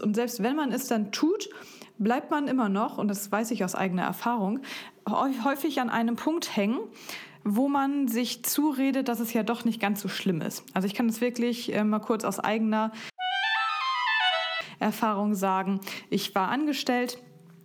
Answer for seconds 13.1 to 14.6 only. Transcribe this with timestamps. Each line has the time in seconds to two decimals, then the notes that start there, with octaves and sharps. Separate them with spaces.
13.19 F#5
13.31 G5
13.43 A5
13.55 E6
13.69 D#6
13.81 C6
13.95 B5
14.07 A5
14.20 F#5
14.32 E5